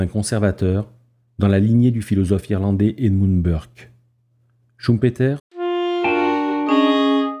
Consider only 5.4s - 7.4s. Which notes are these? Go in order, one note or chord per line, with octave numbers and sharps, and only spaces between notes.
F4
D4 F#4 A#4 G5 A5
C#4 G#4 D#5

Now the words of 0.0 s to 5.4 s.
un conservateur, dans la lignée du philosophe irlandais Edmund Burke. Schumpeter